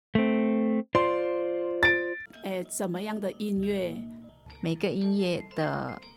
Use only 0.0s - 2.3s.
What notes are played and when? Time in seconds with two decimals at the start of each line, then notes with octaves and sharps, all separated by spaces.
0.15 A3 C4
0.95 F4 C5 D5 C6
1.83 A6 D7